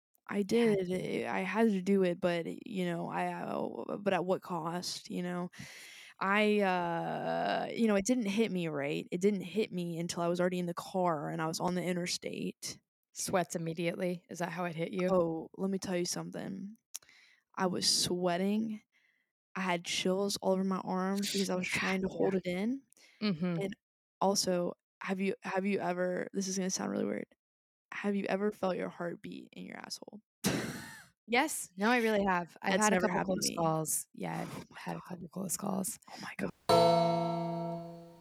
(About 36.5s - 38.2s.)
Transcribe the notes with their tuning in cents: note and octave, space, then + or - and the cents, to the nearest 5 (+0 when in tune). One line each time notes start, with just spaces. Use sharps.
E3 +40 A#3 +0 A4 +15